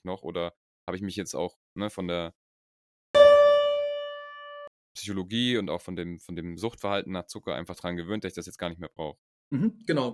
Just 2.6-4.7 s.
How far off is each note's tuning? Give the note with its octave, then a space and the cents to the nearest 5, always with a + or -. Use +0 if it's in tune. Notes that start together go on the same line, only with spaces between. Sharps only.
D5 -20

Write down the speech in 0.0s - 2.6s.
noch oder habe ich mich jetzt auch ne, von der